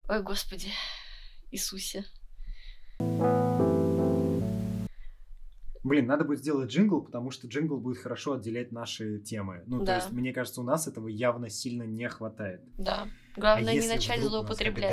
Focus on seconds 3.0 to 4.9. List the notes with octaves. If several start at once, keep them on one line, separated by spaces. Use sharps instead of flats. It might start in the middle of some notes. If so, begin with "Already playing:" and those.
Already playing: A2 E3 B3
A2 E3 B3
F#2 E3 A3 C4 G4
F#2 E3 A3 C4 G4
A1 A2 F#3 A3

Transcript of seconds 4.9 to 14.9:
Блин, надо будет сделать джингл, потому что джингл будет хорошо отделять наши темы. Ну, да. то есть, мне кажется, у нас этого явно сильно не хватает. Да. Главное, а не начать злоупотреблять.